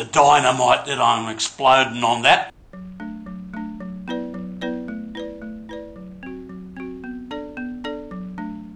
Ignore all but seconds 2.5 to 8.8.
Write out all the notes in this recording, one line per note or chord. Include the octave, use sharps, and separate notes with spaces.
F#3
A3 D4
F#3
A3 D4
F#3
B3 E4 B4 D5
F#3
B3 E4 B4 D5
A3
E4 B4 D5
A3
E4 B4 D5
F#3
C4 F#4
F#3
C4 F#4
B3
D4 A4 D5
B3
D4 A4 D5
F#3
A3 D4